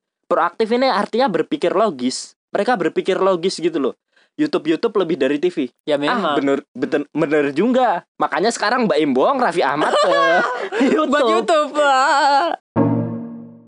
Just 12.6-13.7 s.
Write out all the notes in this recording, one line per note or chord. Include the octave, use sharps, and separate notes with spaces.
A#2 E3 A#3 C#4 D4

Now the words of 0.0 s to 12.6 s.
Proaktif ini artinya berpikir logis. Mereka berpikir logis gitu loh. YouTube YouTube lebih dari TV. ya Ah, memang bener, bener, bener juga. Makanya sekarang Mbak Imbong, Raffi Ahmad ke YouTube. buat YouTube ah.